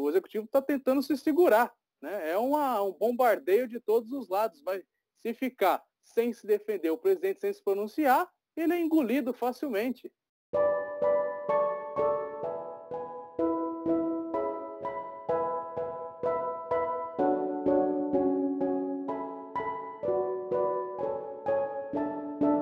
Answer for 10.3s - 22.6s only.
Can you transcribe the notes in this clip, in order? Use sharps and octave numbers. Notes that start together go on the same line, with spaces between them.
B4 D5 G#5 B5
B4 D5 G#5 B5
A4 D5 A5 C#6
A4 D5 A5 C#6
B4 E5 G#5
B4 E5 G#5
E4 B4 E5
E4 B4 E5
G#4 C#5 E5 B5
G#4 C#5 E5 B5
B4 E5 G#5
B4 E5 G#5
B4 E5 B5
B4 E5 B5
D4 F#4 A4 C#5 F#5
D4 F#4 A4 C#5 F#5
C#4 F#4 C#5 G#5
C#4 F#4 C#5 G#5
A4 E5 G#5 B5
A4 E5 G#5 B5
F#4 B4 D5
F#4 B4 D5
A4 C#5 G#5
A4 C#5 G#5
D4 A4 E5 A5
D4 A4 E5 A5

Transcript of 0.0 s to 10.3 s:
O executivo está tentando se segurar. Né? É uma, um bombardeio de todos os lados. Mas se ficar sem se defender, o presidente sem se pronunciar, ele é engolido facilmente.